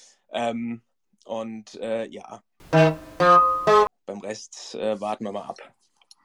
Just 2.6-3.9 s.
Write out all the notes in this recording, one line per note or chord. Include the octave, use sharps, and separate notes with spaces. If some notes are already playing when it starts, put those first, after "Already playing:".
D#3
F3
G#3